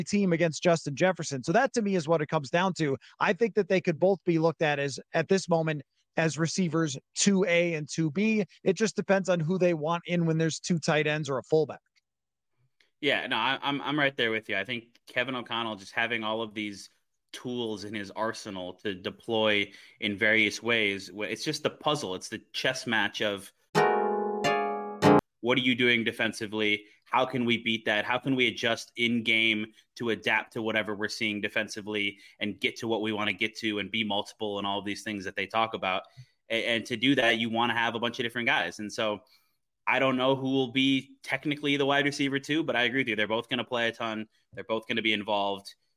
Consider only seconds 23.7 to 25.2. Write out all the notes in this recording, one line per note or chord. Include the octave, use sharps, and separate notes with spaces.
G#3 A3 B3 F4 F#4 A#4
G#4 C#5 D5 F5
F2 D3 G#3 A#3 C4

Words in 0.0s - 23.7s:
team against Justin Jefferson. So that to me is what it comes down to. I think that they could both be looked at as at this moment as receivers 2A and 2B. It just depends on who they want in when there's two tight ends or a fullback. Yeah, no, I, I'm I'm right there with you. I think Kevin O'Connell just having all of these tools in his arsenal to deploy in various ways. It's just the puzzle. It's the chess match of